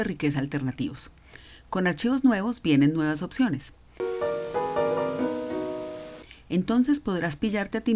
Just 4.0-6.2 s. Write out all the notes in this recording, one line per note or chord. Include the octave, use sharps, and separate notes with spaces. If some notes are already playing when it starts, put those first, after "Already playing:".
Already playing: F#4 A#4
A#4 D5
G#4 B4
A#4 D5
B4
A#4 D5
B3 D#4
D#4 F#4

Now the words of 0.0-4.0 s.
de riqueza alternativos. Con archivos nuevos vienen nuevas opciones.